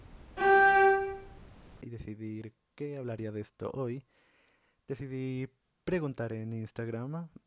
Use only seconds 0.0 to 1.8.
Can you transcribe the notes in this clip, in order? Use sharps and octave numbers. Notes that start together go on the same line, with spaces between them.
G4